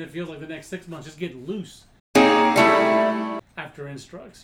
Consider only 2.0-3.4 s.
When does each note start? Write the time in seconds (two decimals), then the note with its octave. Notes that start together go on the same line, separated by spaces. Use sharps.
2.15 A#3 C4 D#4 G#4 C#5
2.56 G3 A3 E4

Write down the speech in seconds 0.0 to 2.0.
It feels like the next six months just get loose